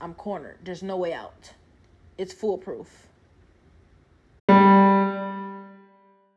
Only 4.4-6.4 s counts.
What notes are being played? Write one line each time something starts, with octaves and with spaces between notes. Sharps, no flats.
G3